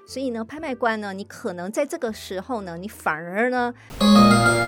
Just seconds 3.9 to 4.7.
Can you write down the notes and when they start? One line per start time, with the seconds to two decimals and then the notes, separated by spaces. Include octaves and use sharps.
4.01 G#3 C#5
4.15 A#2 D#5
4.31 A#2 F5
4.46 A#2 F5